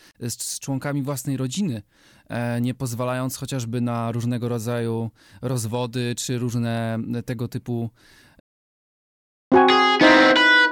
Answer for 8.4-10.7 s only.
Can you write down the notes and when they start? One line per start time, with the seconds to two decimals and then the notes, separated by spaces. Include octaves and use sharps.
9.52 C4 F#4 G#5
9.70 G#4
10.01 B3 C4 D#4 E4 C5
10.37 B4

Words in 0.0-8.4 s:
z, z członkami własnej rodziny, e, nie pozwalając chociażby na różnego rodzaju rozwody, czy różne tego typu